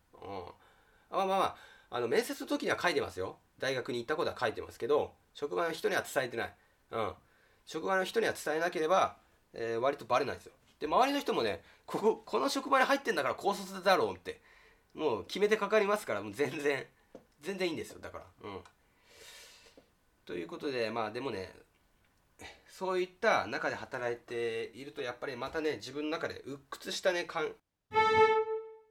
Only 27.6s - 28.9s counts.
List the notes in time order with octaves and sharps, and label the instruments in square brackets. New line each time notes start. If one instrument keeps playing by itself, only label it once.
[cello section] A4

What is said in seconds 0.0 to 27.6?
うん。まあまあまああの面接の時には書いてますよ。大学に行ったことは書いてますけど職場の人には伝えてない。うん。職場の人には伝えなければ、えー、割とバレないんですよ。で周りの人もねこここの職場に入ってんだから高卒だろうってもう決めてかかりますからもう全然全然いいんですよだから。うん。ということでまあでもねそういった中で働いているとやっぱりまたね自分の中で鬱屈したね